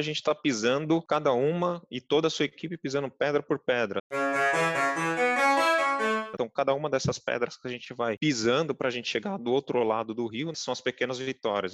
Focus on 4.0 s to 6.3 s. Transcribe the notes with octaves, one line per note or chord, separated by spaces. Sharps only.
C#3
C#3
E3
C#3
E3
B3
C#4
E4
C#4
A3